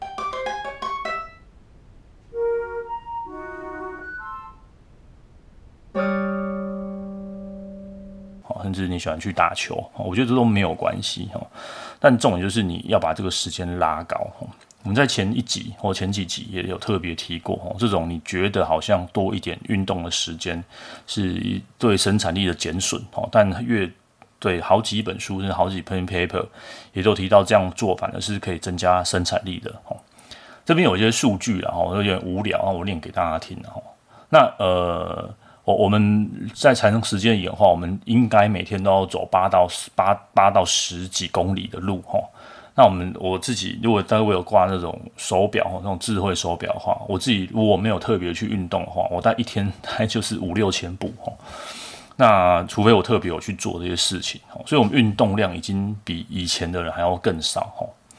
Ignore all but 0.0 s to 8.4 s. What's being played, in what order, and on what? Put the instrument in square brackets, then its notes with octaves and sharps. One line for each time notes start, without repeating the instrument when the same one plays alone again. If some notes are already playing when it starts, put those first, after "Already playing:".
[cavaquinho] G5
D6
C5
G#5
C#5
C#6
E5
[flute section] F#4 A#4
A#5
D#4 F4 F#4
F#6
A5 C6 E6
[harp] G3 C#5 D5 D#6 F6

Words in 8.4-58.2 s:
甚至你喜欢去打球，我觉得这都没有关系哈。但重点就是你要把这个时间拉高。我们在前一集或前几集也有特别提过，哦，这种你觉得好像多一点运动的时间是对生产力的减损，哦，但越 对好几本书甚至好几篇 paper 也都提到这样做反而是可以增加生产力的，哦。这边有一些数据啊，哈，有点无聊啊，我念给大家听，哈。那呃，我我们在产生时间演化，我们应该每天都要走八到八八到十几公里的路哈。那我们我自己如果单位有挂那种手表那种智慧手表的话，我自己如果没有特别去运动的话，我大概一天大概就是五六千步哈。那除非我特别有去做这些事情，所以我们运动量已经比以前的人还要更少哈。